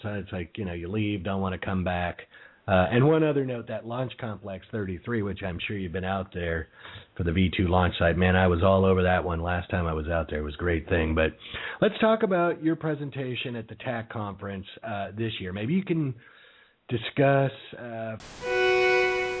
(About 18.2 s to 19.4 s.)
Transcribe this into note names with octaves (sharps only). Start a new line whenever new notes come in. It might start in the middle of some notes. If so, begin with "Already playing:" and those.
F#4 B4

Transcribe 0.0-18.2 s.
It's like you know, you leave, don't want to come back. Uh, and one other note, that Launch Complex 33, which I'm sure you've been out there for the V2 launch site. Man, I was all over that one last time I was out there. It was a great thing. But let's talk about your presentation at the TAC conference uh, this year. Maybe you can discuss uh,